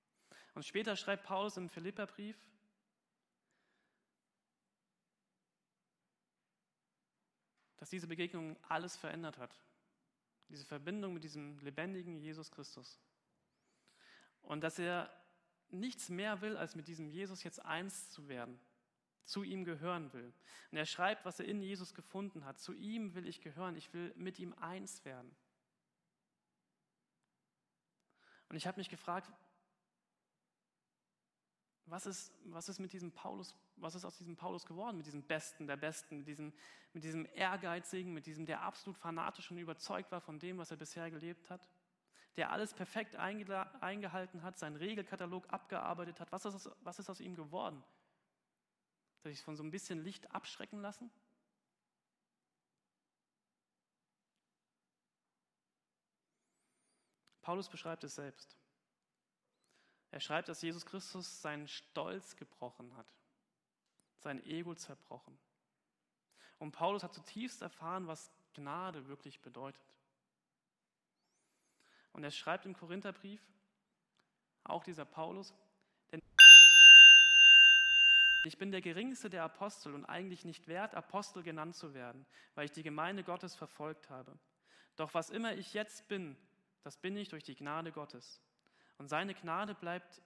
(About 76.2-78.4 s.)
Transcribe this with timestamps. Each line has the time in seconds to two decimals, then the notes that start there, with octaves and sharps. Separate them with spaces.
76.39 G6 F7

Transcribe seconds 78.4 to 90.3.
ich bin der geringste der Apostel und eigentlich nicht wert, Apostel genannt zu werden, weil ich die Gemeinde Gottes verfolgt habe. Doch was immer ich jetzt bin, das bin ich durch die Gnade Gottes. Und seine Gnade bleibt